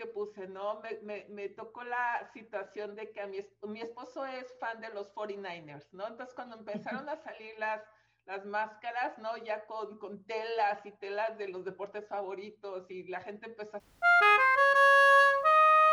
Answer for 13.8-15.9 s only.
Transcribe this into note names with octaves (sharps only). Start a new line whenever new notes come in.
F5
G#4
C5
C#5
C#5
D#5